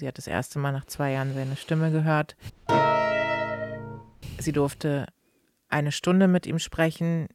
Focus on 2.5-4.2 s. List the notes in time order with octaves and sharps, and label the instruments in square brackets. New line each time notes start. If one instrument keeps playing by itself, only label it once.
[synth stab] A2 C#3 A3 [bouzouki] A#4 [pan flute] D#5 [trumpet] E5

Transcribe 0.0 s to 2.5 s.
Sie hat das erste Mal nach zwei Jahren seine Stimme gehört.